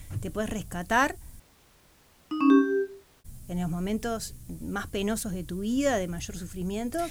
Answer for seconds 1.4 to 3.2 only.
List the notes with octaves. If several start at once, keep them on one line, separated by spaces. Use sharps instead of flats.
D#4
C#4
G4